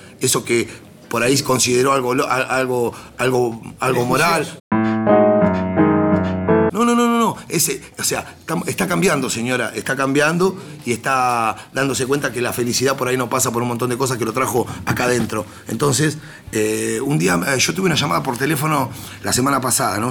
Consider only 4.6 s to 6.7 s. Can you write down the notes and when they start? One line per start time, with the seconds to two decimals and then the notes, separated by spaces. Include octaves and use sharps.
4.72 A2
5.07 G#3 D#4 F#4
5.42 F#2
5.77 D#3 G#3 D#4
6.12 F#2
6.48 E3 A3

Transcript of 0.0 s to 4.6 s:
Eso que por ahí consideró algo, algo, algo, algo moral.